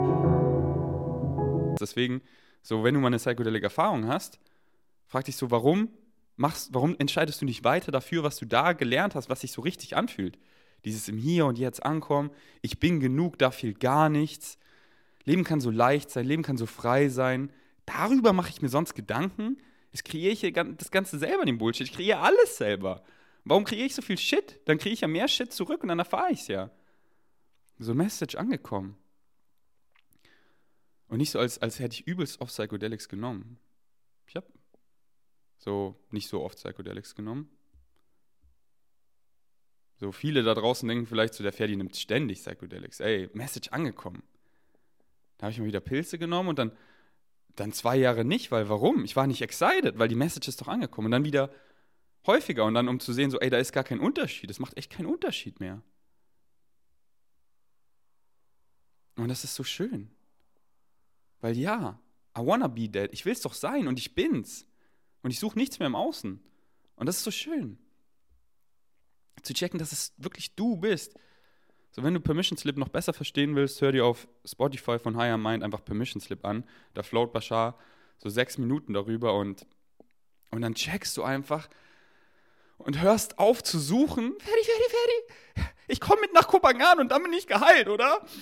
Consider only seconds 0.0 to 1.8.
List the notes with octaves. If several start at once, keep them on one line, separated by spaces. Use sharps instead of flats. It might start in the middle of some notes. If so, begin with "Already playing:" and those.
Already playing: C#3 F#4 F#5
E3
E2
E2
E2
E2
E2
E2
C#3
E2 G#4 G#5
E3